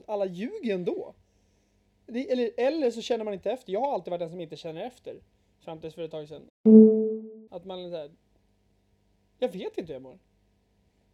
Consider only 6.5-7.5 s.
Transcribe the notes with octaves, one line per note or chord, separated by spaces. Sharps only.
A3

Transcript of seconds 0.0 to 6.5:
Alla ljuger ändå. Det, eller, eller så känner man inte efter. Jag har alltid varit den som inte känner efter. Fram tills för ett tag sedan.